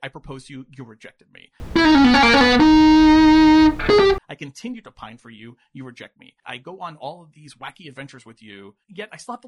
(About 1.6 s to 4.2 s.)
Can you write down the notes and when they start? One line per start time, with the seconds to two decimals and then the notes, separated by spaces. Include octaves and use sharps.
1.76 E4
1.85 D#4
1.95 C#4
2.04 B3
2.14 C#4
2.23 A#3
2.34 C#4
2.41 B3
2.60 D#4
3.90 G#4
3.99 G4